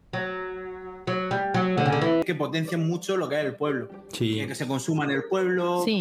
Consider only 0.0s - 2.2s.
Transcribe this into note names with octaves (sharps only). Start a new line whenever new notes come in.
F#3
F#3
G3
F#3
D3
C#3
D3
E3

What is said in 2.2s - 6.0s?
que potencian mucho lo que es el pueblo. Sí. Que, que se consuma en el pueblo, Sí.